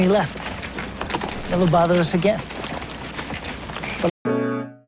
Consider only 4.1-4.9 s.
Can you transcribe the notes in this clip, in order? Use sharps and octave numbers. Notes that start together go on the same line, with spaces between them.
B2 A3 C#4